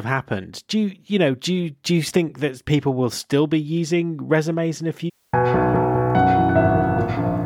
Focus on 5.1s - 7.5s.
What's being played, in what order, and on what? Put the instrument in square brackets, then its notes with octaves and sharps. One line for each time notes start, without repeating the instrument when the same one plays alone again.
[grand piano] B2 G#5
B1
B1
B2
F#2 F#5
E3
F#5
G#1 E5
G#1
A#2
A#1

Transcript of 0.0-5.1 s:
happened. Do you, you know, do you, do you think that people will still be using resumes in a few